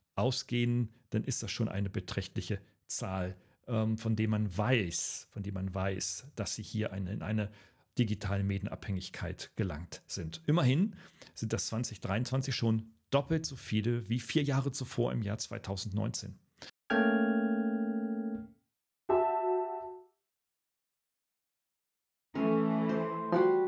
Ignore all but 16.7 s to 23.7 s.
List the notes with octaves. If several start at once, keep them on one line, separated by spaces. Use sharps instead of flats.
A3 A#3 C#4 G5 F6 G#6
F#4 G4 E5 A5
E3 A3 C#4
C5
F3 G3 F#4 C6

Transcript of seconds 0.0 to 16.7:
ausgehen, dann ist das schon eine beträchtliche Zahl von dem man weiß, von dem man weiß, dass sie hier eine, in eine digitale Medienabhängigkeit gelangt sind. Immerhin sind das 2023 schon doppelt so viele wie vier Jahre zuvor im Jahr 2019.